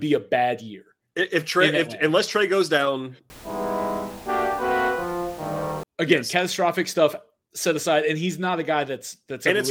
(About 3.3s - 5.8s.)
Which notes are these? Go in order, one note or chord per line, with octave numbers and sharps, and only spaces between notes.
E3 G3 G#3 B3 D#4 E4
A3 A#3 D4 F#4 G4
A3 A#3 C4 F#4 B4
F3
D2 G2 D#3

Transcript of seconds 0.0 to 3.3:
be a bad year. If Trae if, unless Trae goes down,